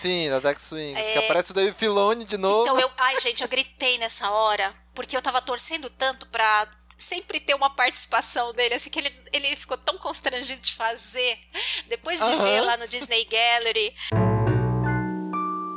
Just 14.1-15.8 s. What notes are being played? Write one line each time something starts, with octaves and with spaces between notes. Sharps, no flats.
B1 A2
B2 D#4 F#4 G4
A5 F#6 C7
D6